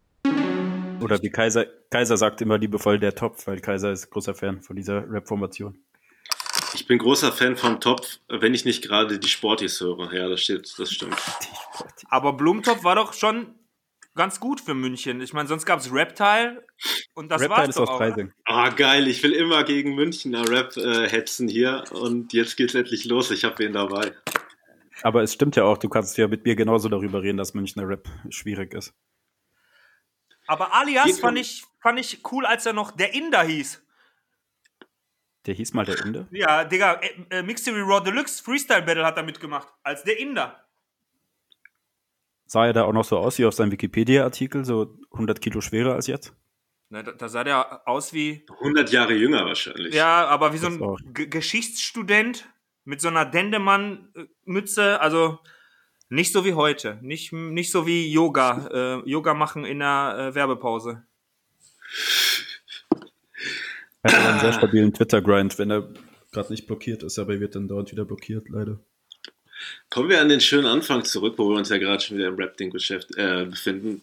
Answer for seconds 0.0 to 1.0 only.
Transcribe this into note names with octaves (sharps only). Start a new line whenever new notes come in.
C#4
D#3
D4
F#3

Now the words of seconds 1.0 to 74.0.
Oder wie Kaiser, Kaiser sagt immer liebevoll der Topf, weil Kaiser ist großer Fan von dieser Rap-Formation. Ich bin großer Fan vom Topf, wenn ich nicht gerade die Sportis höre. Ja, das steht, das stimmt. Aber Blumentopf war doch schon ganz gut für München. Ich meine, sonst gab's Reptile und das Reptile war's ist doch aus auch. Freising. Ah, geil, ich will immer gegen Münchner Rap äh, hetzen hier und jetzt geht's endlich los. Ich habe wen dabei. Aber es stimmt ja auch, du kannst ja mit mir genauso darüber reden, dass Münchner Rap schwierig ist. Aber Alias fand ich, fand ich cool, als er noch der Inder hieß. Der hieß mal der Inde. Ja, Digga, äh, äh, Mixery Raw Deluxe Freestyle Battle hat er mitgemacht. Als der Inder. Sah er da auch noch so aus wie auf seinem Wikipedia-Artikel, so 100 Kilo schwerer als jetzt? Na, da, da sah der aus wie, 100 Jahre jünger wahrscheinlich. ja, aber wie so Das ein G Geschichtsstudent mit so einer Dendemann-Mütze. Also nicht so wie heute. Nicht, nicht so wie Yoga. Äh, Yoga machen in der äh, Werbepause. Er hat einen sehr stabilen Twitter-Grind, wenn er gerade nicht blockiert ist, aber er wird dann dauernd wieder blockiert, leider. Kommen wir an den schönen Anfang zurück, wo wir uns ja gerade schon wieder im Rap-Ding-Geschäft äh, befinden.